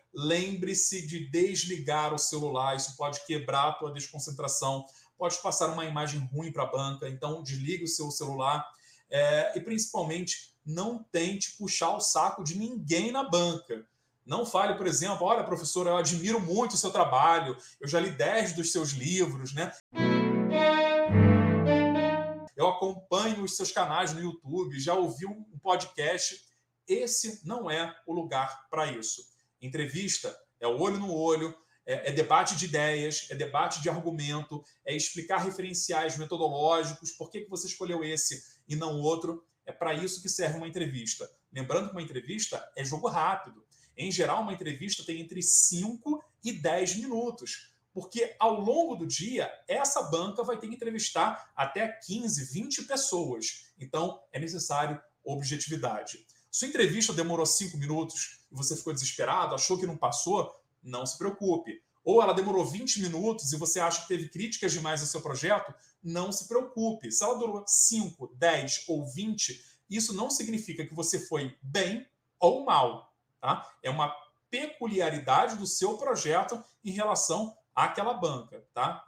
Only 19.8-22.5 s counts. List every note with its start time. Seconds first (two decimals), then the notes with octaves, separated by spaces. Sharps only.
19.96 B2 F#3 A3 E4
20.52 D#4
21.10 G2 E3 A3
21.67 D4
21.95 D#4